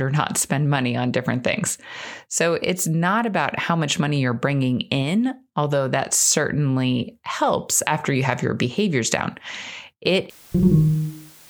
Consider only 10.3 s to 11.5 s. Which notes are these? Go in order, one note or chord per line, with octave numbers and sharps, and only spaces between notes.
F3
F#3
D#3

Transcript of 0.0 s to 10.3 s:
or not spend money on different things. So it's not about how much money you're bringing in, although that certainly helps after you have your behaviors down. It